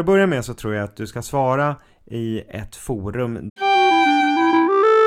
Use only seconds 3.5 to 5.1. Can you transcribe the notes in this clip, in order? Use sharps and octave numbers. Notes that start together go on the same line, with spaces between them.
G4 G5
F#4
E4
D4
D4
E4
E4
G4
A4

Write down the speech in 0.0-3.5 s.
att börja med så tror jag att du ska svara i ett forum